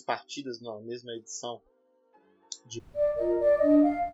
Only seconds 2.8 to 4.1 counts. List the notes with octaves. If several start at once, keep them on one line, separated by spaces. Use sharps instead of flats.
D5
F4 A#4 D#5
D5
D4 D#5
F5